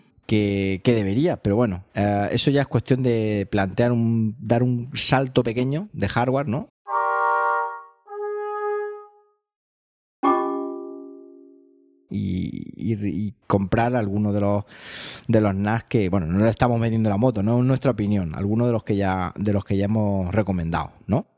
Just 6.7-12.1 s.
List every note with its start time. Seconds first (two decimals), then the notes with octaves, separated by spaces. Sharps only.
6.89 G4 A#4 D5 A#5 C6 C#6
8.08 G#4
10.23 C#4 F4 G4 D#5 G#5 D6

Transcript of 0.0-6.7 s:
que, debería, pero bueno, eh, eso ya es cuestión de plantear un, dar un salto pequeño de hardware, ¿no?